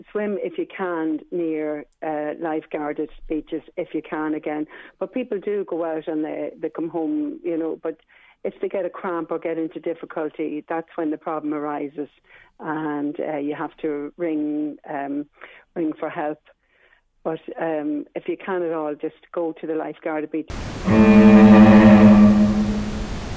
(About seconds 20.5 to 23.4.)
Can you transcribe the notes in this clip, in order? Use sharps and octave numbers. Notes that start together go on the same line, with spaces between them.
A2 G#3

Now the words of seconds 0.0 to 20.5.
Swim if you can near uh, lifeguarded beaches if you can again. But people do go out and they they come home, you know. But if they get a cramp or get into difficulty, that's when the problem arises, and uh, you have to ring um, ring for help. But um, if you can at all, just go to the lifeguarded beach.